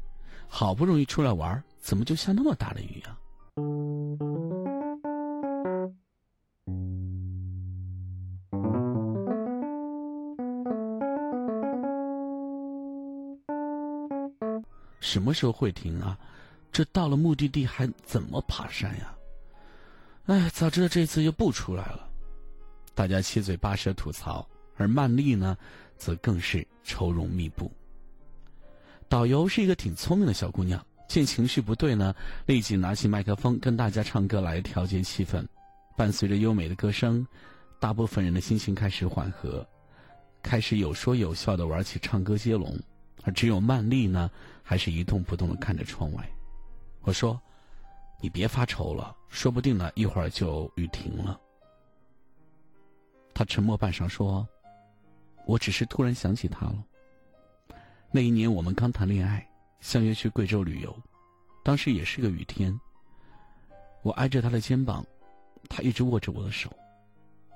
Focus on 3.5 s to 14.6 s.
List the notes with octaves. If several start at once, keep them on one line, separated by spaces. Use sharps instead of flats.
D3
D3
E3
F#3
C#4
D4
D4
C#4
F#3
F#2
G2
A2
B2
A2
G3
B3
A3
B3
D4
B3
B3
A3
C#4
D4
B3
A3
C#4
B3
C#4
D4
C#4
A3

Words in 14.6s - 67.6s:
什么时候会停啊？这到了目的地还怎么爬山呀？哎，早知道这次就不出来了。大家七嘴八舌吐槽，而曼丽呢，则更是愁容密布。导游是一个挺聪明的小姑娘，见情绪不对呢，立即拿起麦克风跟大家唱歌来调节气氛。伴随着优美的歌声，大部分人的心情开始缓和，开始有说有笑的玩起唱歌接龙，而只有曼丽呢，还是一动不动的看着窗外。我说：“你别发愁了，说不定呢，一会儿就雨停了。”他沉默半晌说：“我只是突然想起他了。那一年我们刚谈恋爱，相约去贵州旅游，当时也是个雨天。我挨着他的肩膀，他一直握着我的手，